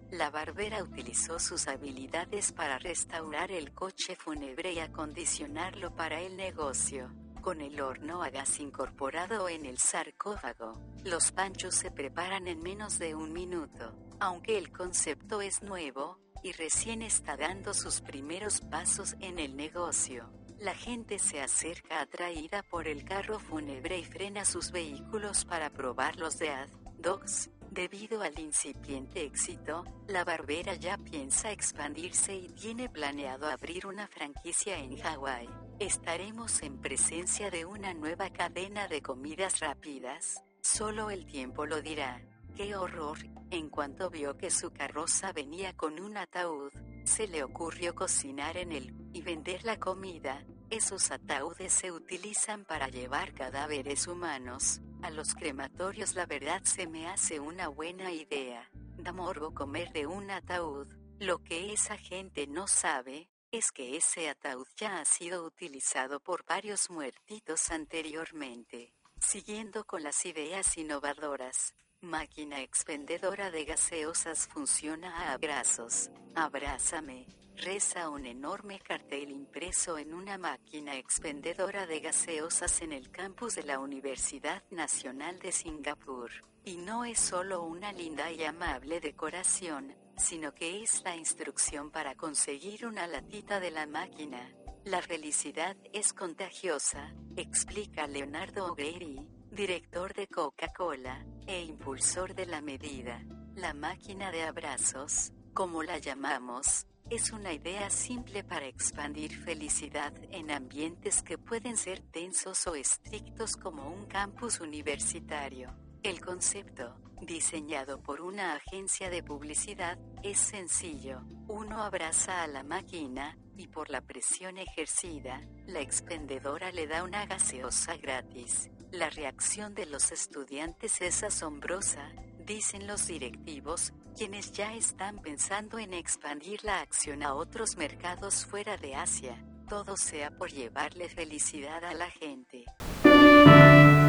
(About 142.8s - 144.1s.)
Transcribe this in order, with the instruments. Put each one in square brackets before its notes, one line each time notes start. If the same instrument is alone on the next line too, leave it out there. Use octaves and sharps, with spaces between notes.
[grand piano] D4 [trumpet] D5
[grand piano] D3 [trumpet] E5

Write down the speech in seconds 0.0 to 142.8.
La barbera utilizó sus habilidades para restaurar el coche fúnebre y acondicionarlo para el negocio. Con el horno a gas incorporado en el sarcófago, los panchos se preparan en menos de un minuto. Aunque el concepto es nuevo, y recién está dando sus primeros pasos en el negocio. La gente se acerca atraída por el carro fúnebre y frena sus vehículos para probar los de Ad Dogs. Debido al incipiente éxito, la barbera ya piensa expandirse y tiene planeado abrir una franquicia en Hawái. Estaremos en presencia de una nueva cadena de comidas rápidas. Solo el tiempo lo dirá. ¡Qué horror! En cuanto vio que su carroza venía con un ataúd, se le ocurrió cocinar en él y vender la comida. Esos ataúdes se utilizan para llevar cadáveres humanos. A los crematorios la verdad se me hace una buena idea. Da morbo comer de un ataúd. Lo que esa gente no sabe, es que ese ataúd ya ha sido utilizado por varios muertitos anteriormente. Siguiendo con las ideas innovadoras, Máquina expendedora de gaseosas funciona a abrazos. Abrázame. Reza un enorme cartel impreso en una máquina expendedora de gaseosas en el campus de la Universidad Nacional de Singapur. Y no es solo una linda y amable decoración, sino que es la instrucción para conseguir una latita de la máquina. La felicidad es contagiosa, explica Leonardo O'Grady, director de Coca-Cola, e impulsor de la medida. La máquina de abrazos, como la llamamos, es una idea simple para expandir felicidad en ambientes que pueden ser tensos o estrictos como un campus universitario. El concepto, diseñado por una agencia de publicidad, es sencillo. Uno abraza a la máquina, y por la presión ejercida, la expendedora le da una gaseosa gratis. La reacción de los estudiantes es asombrosa, dicen los directivos, quienes ya están pensando en expandir la acción a otros mercados fuera de Asia, todo sea por llevarle felicidad a la gente.